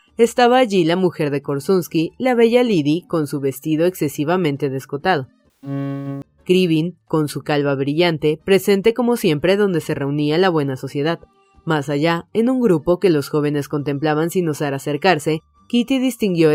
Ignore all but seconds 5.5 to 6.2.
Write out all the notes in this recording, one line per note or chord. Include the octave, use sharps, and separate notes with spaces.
C#3